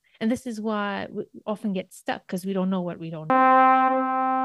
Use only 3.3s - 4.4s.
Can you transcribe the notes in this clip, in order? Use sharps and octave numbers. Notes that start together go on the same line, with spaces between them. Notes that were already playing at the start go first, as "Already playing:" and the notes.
Already playing: C4
C4